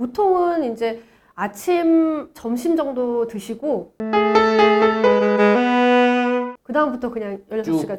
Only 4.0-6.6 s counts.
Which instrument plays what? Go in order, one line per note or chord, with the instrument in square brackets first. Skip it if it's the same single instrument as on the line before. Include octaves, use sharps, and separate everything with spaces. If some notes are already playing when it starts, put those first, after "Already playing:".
Already playing: [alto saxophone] A3
[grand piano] G#4
A4
G#4
A4
[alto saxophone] G#3 [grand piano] B4
[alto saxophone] G#3
G#3
B3